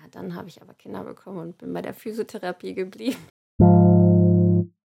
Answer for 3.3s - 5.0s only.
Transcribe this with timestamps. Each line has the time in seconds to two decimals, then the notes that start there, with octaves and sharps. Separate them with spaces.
3.60 G#2 F3